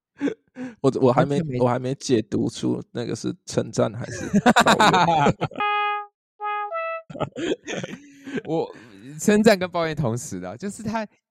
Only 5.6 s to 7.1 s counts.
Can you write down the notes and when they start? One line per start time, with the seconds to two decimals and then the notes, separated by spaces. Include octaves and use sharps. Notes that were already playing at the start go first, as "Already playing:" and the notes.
Already playing: G#4
6.40 G#4
6.71 E5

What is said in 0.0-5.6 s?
我我还没没我还没解读出那个是称赞还是